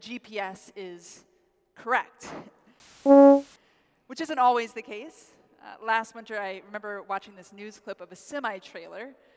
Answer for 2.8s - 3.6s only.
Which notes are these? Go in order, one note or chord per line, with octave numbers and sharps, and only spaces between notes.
C#4